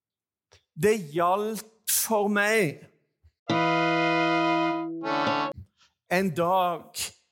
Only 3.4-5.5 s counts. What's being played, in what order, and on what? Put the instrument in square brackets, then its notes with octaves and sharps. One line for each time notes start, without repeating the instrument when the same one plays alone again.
[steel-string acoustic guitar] E3 [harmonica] B4 D#5 F5
[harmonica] D3 A3 C#4
[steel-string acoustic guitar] C#5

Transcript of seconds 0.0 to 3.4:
det gjaldt for meg